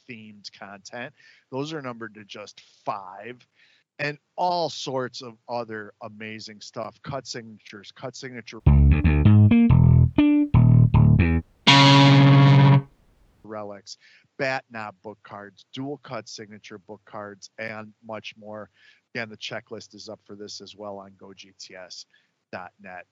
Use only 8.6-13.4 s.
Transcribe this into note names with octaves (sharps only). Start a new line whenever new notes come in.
C#2
D2
D2
G#2
A#3
E1
D4
D#1
D1
E2
B1 C#3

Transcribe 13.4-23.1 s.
relics, bat knob book cards, dual cut signature book cards, and much more. Again, the checklist is up for this as well on GoGTS net